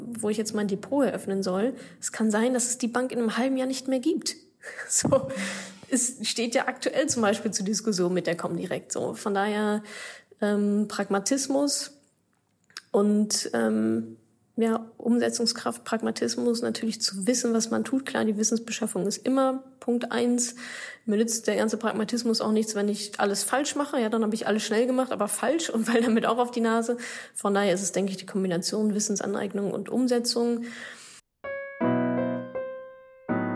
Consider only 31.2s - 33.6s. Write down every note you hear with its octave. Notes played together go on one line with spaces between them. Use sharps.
C#5
B2 F#3 B3 E4 B4
C5
C5
A2 F#3 B3 D#4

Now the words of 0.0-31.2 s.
wo ich jetzt mein Depot eröffnen soll, es kann sein, dass es die Bank in einem halben Jahr nicht mehr gibt. So, es steht ja aktuell zum Beispiel zur Diskussion mit der Comdirect so. Von daher ähm, Pragmatismus und ähm, ja, Umsetzungskraft, Pragmatismus, natürlich zu wissen, was man tut. Klar, die Wissensbeschaffung ist immer Punkt eins. Mir nützt der ganze Pragmatismus auch nichts, wenn ich alles falsch mache. Ja, dann habe ich alles schnell gemacht, aber falsch und weil damit auch auf die Nase. Von daher ist es, denke ich, die Kombination Wissensaneignung und Umsetzung.